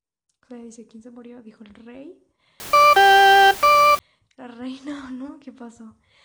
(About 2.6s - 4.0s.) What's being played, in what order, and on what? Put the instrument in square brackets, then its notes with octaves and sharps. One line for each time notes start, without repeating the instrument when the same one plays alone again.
[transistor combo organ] D5
G4
D5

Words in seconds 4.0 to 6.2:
La reina, ¿no? ¿Qué pasó?